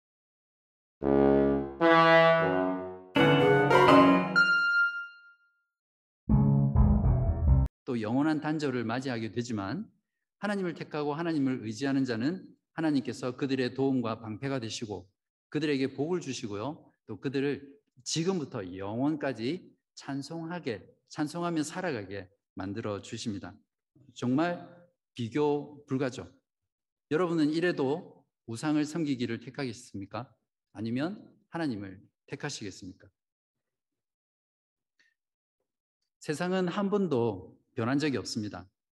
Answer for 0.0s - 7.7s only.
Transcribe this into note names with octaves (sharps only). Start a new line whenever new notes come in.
C#2
E3
F#2
D3 E3 C#4 D4 B4 F#5
F#1 G#4
F#4 A#4 C5 B5
E3 F#3 C#4 D#5 C6
F6
C#3 G#3 A3
D#1 B1 G#3
E1 F#2
E2
C2